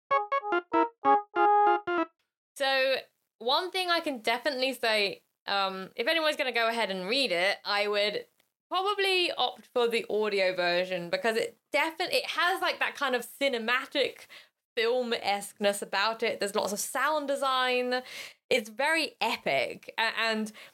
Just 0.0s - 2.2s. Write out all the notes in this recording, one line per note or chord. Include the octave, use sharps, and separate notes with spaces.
G#4 C#5
C#5
G#4
F4
E4 A#4
C#4 G#4
F4 G#4
F4
F4
E4